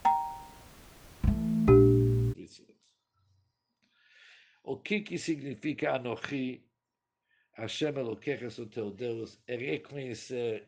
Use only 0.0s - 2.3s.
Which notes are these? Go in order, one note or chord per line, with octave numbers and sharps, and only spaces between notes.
G5 A#5
E3 A3
A#1 G#3 D4 G4